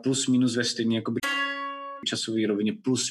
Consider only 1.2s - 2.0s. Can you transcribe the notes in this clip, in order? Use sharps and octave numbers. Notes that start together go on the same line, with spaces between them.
C#4 C#5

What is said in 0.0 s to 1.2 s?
plus minus ve jakoby